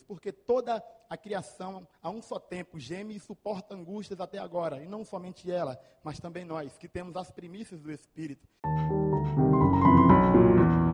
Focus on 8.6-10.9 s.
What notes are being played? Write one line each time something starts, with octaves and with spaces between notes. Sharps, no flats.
D#2 A5
D#3 G3
D2 A#5
C3 D#3 G3
C6
F#1 B5
A#5
C6
F2 C3 E3 B5
C6
B1 B5
A#2 F#3
E2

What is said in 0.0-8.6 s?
Porque toda a criação, a um só tempo, geme e suporta angústias até agora, e não somente ela, mas também nós, que temos as primícias do Espírito.